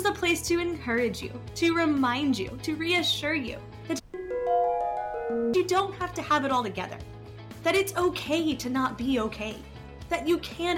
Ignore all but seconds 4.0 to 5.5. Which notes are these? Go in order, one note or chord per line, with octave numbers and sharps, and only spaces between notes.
F#4
B4
F5
G#5
D#5
F#5
A#4
A#3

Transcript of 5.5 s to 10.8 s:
you don't have to have it all together that it's okay to not be okay, that you can